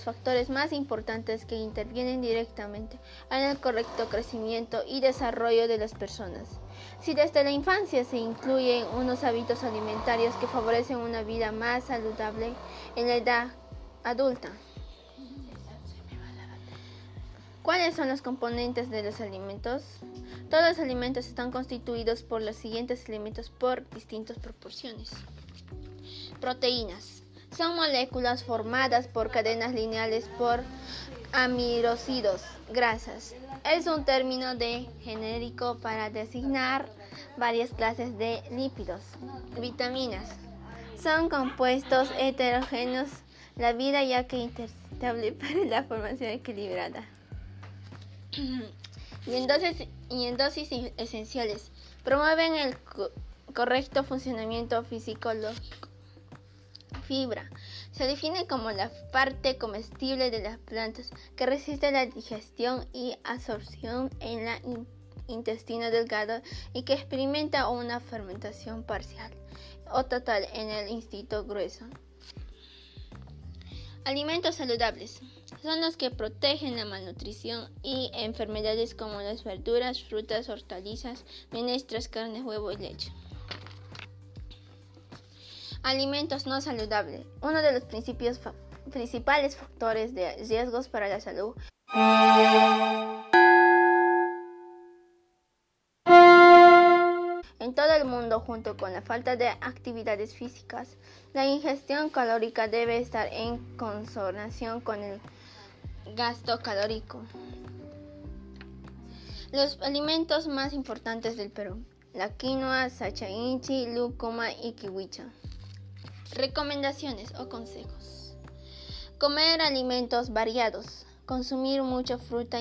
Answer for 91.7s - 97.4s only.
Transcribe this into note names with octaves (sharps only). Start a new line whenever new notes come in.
A3 G5 D#6
F4 F#5 A5 G#6
F4 F5